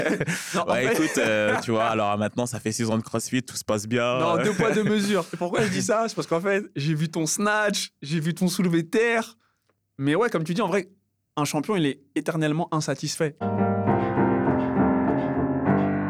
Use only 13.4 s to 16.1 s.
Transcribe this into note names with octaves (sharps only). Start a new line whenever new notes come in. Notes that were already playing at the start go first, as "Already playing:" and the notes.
Already playing: G#2 G3 A#3
G#2 G3 A#3
C2 A#2 G3 C4
C2 A#2 G3 C4
F1 F2 C3 G3
F1 F2 C3 G3
F1 F2 C#3
F1 F2 C#3
G1 G2 G3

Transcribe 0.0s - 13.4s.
Non, ouais, fait- écoute euh, tu vois alors maintenant ça fait six ans de CrossFit tout se passe bien. Non, deux poids, deux mesures. Et pourquoi je dis ça? C'est parce qu'en fait, j'ai vu ton snatch, j'ai vu ton soulevé de terre. Mais ouais, comme tu dis, en vrai, un champion, il est éternellement insatisfait.